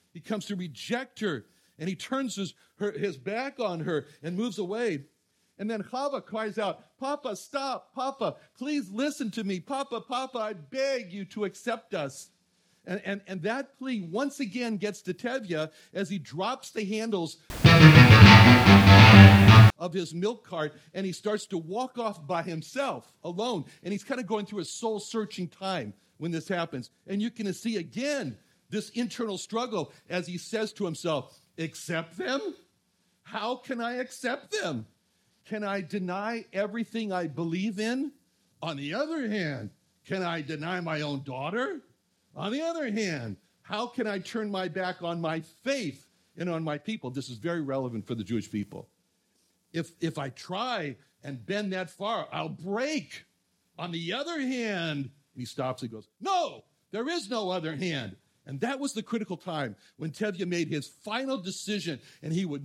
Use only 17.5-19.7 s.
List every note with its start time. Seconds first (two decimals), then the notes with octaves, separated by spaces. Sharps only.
17.66 E3
17.80 D#3
17.95 B2
18.10 A2
18.21 G2
18.26 A2
18.46 B2
18.67 G2
18.87 G2
18.99 A2
19.13 G2
19.48 A2